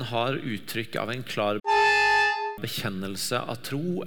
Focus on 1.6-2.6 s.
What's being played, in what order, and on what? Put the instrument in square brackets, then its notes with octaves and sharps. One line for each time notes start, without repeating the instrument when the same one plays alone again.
[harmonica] G#4 A5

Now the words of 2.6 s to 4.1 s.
bekjennelse av tro,